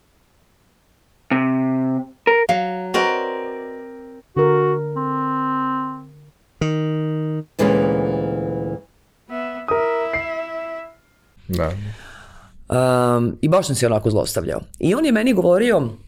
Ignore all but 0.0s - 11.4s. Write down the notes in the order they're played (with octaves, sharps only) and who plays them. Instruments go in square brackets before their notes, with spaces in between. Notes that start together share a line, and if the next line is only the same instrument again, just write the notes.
[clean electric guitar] C3
A#4
[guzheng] F#3 [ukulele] F5
[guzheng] C4 A#4 D5 [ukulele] F#4 B4 D#5
[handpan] D3 A#4 [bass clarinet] F#4
[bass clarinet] C4
[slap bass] D#3
[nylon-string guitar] D2 A#2 E3 G#3 C#4 B4
[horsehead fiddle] B3 E5
[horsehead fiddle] E4 E5 [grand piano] A#4 D#6
[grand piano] C7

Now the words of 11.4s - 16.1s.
Da. Um, I baš sam se onako zlostavljao. I on je meni govorio,